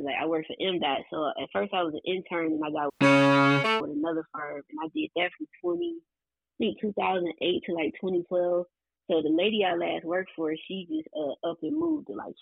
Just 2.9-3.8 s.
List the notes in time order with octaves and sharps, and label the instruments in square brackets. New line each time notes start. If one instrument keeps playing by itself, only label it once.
[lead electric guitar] C#3 [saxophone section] C#4
[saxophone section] A3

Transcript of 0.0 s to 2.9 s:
Like I worked for MDOT, so at first I was an intern, and I got